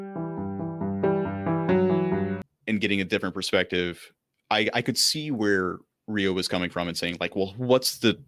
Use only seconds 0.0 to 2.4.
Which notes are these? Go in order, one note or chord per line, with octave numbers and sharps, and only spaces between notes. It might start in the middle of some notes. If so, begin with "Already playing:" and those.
Already playing: G3
E3
G2
E3
G2
E3 G3
G2
E3
G2 F#3
E3
G2